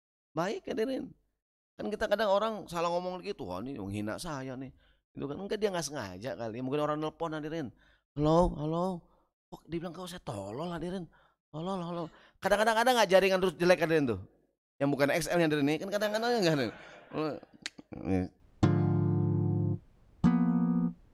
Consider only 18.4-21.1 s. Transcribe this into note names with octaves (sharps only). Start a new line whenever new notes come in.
G#2 D3 F3
F3 A#3 B3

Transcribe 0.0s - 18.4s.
baik hadirin. Kan kita kadang orang salah ngomong gitu wah ini menghina saya nih. Itu kan. Enggak dia nggak sengaja kali. Mungkin orang nelpon hadirin. Halo halo. Kok dibilang kau saya tolol hadirin. Tolol halo. Kadang-kadang ada nggak jaringan terus jelek hadirin tuh? Yang bukan XL yang dari ini kan kadang-kadang enggak